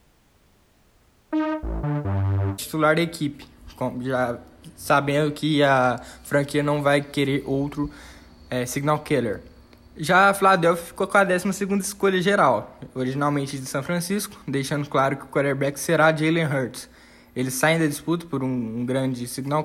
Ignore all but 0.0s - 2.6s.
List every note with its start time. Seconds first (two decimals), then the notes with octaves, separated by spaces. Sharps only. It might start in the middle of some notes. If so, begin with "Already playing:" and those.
1.33 D#4
1.63 A1
1.83 D3
2.05 G2